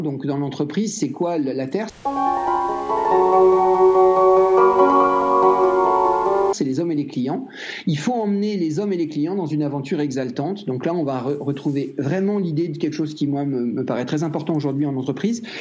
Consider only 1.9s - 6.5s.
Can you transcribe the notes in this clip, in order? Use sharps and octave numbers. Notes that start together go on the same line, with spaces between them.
C#4 G#5
G5
F4 A5
A#5
F4 B5
G#3
A3 B5
A#5
A5
F#3 A#5
F#3
F#3
F#3
F#3
F#3
F#3
A#3 B5
C#4 B5
B5
A#3
A#3
F#3 B5
F4
A3
F4
G3